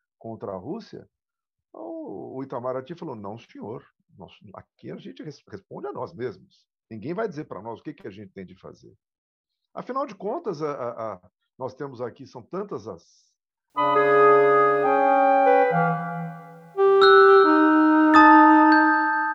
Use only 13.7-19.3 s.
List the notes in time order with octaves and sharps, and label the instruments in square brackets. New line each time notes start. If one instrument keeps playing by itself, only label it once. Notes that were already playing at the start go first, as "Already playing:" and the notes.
[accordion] C#3 D4 D#6 [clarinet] B5
[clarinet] G#4
[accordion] C#4 G5
[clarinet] B4
[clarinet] E3 [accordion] F5
[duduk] G4
[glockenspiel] E6 F#6
[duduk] D#4
[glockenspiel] A5 D#6 A6
G6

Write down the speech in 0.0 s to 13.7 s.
contra a Rússia, o Itamaraty falou: não, senhor, nós, aqui a gente responde a nós mesmos. Ninguém vai dizer para nós o que, que a gente tem de fazer. Afinal de contas, a, a, a, nós temos aqui, são tantas as.